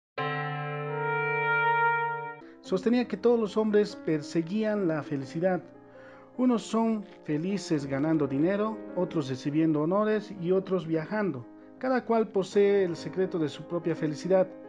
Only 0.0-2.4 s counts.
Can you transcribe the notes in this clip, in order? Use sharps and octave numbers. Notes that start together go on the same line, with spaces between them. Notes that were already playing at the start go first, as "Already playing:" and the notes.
D3 C4
A#4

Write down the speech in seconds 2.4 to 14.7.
sostenía que todos los hombres perseguían la felicidad. Unos son felices ganando dinero, otros recibiendo honores y otros viajando. Cada cual posee el secreto de su propia felicidad,